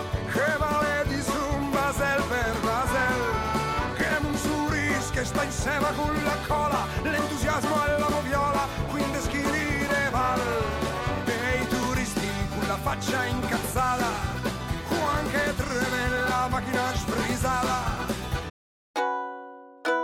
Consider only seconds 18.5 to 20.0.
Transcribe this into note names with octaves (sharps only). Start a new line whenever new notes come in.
C#4 F#4 B4
B3 E4 B4